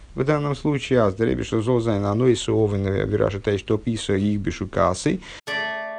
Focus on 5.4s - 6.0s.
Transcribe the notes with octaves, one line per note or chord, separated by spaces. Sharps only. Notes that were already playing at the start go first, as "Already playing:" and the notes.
A3 D5